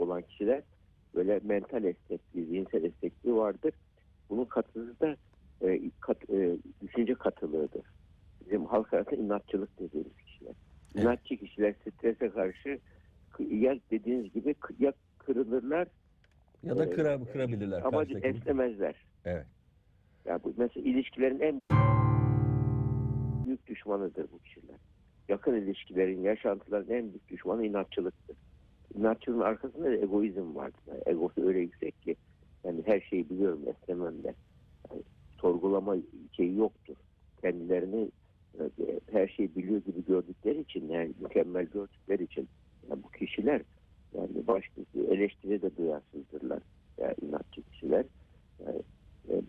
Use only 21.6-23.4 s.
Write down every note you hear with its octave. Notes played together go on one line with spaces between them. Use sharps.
D2 A2 C3 D4 C6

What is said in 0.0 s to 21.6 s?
olan kişiler böyle mental esnekliği, zihinsel esnekliği vardır. Bunun katısı da e, kat, e, düşünce katılığıdır. Bizim halk arasında inatçılık dediğimiz kişiler. Evet. İnatçı kişiler strese karşı ya dediğiniz gibi ya kırılırlar Ya da e, kıra, kırabilirler. ama esnemezler. Evet. Yani bu mesela ilişkilerin en